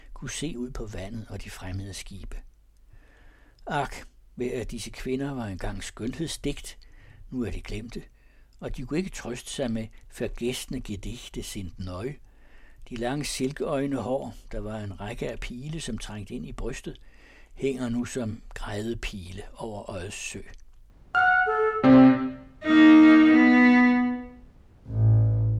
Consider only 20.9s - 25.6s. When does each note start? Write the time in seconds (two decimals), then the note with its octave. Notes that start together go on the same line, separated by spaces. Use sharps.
21.15 F#5 F6
21.46 A4
21.83 C3 C4 D5
22.64 A#3 D#4
23.30 B3
24.88 A1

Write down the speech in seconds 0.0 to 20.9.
kunne se ud på vandet og de fremmede skibe. Ak, hver af disse kvinder var engang skønhedsdigt, nu er de glemte, og de kunne ikke trøste sig med forgæstende gedigte sind nøje. De lange silkeøjne hår, der var en række af pile, som trængte ind i brystet, hænger nu som grædepile over øjets sø.